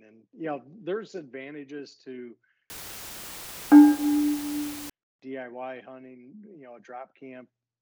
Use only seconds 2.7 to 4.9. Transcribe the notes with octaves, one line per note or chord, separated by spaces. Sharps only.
D4